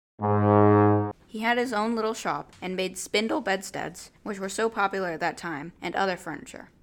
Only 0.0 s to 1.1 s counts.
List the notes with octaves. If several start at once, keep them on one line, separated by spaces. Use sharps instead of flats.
G#2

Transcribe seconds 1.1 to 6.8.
He had his own little shop and made spindle bedsteads, which were so popular at that time, and other furniture.